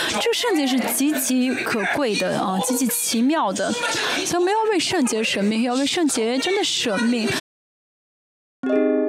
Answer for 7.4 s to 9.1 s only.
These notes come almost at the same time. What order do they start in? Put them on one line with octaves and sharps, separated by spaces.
C4 G4 D#5 G#4 D#4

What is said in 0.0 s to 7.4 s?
这个圣洁是极其可贵的啊，极其奇妙的，所以没有为圣。圣洁神命，要为圣洁真的舍命。